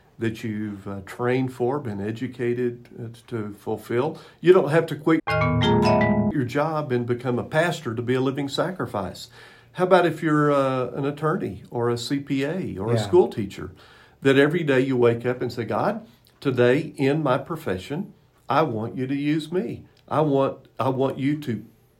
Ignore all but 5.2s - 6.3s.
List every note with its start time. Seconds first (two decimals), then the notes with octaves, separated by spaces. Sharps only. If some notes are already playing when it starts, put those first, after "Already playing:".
5.27 E2 A2 D#3 D#5 F6
5.41 A#2 B3
5.61 G3 A3 F4 G#4 A#5
5.82 C#5 D#5 E5 F#5 A5 B5
6.01 G#3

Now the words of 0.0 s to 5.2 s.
that you've uh, trained for, been educated uh, to fulfill, you don't have to quit